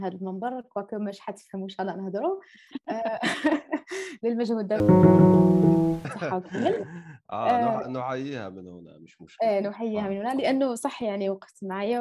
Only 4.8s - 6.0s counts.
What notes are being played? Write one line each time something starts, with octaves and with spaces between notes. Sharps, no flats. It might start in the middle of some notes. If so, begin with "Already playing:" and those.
Already playing: G#2
F#3
E3 F#3
F#3
E3
E3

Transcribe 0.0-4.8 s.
هذا المنبر كواكو مش حتفهموا إن نهضروا آه، للمجهودات